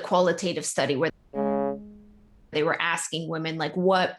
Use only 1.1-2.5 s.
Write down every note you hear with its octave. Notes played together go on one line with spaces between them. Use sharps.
C#3 G#3